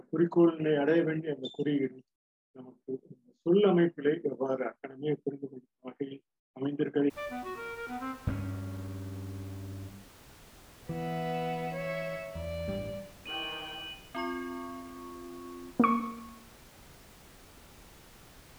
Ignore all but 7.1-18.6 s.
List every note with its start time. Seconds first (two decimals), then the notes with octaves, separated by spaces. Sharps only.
7.16 D5
7.30 B3
7.44 F#4
7.57 A#4
7.76 A#4
7.88 B3
8.00 C4
8.27 G2 C4 C#4
10.89 E3 B3 E5
11.74 C#5 E5
12.35 E2 D5
12.67 A1 G2 G3
13.26 D#3 E3 G5 D#7 F#7
14.15 C4 F4 C#6
15.80 A#3 C#6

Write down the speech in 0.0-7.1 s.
குறிக்கோளினை அடைய வேண்டிய அந்த குறியீடு நமக்கு சொல் அமைப்பிலே எவ்வாறு அக்கணமே புரிந்து கொள்ளும் வகையில் அமைந்திருக்கிறது